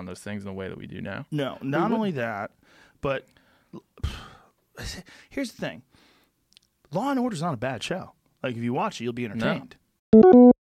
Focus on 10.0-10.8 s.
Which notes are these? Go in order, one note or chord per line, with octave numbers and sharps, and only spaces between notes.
A3
F#4
B3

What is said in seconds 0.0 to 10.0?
those things in the way that we do now. No, not only that, but here's the thing: Law and Order is not a bad show. Like if you watch it, you'll be entertained.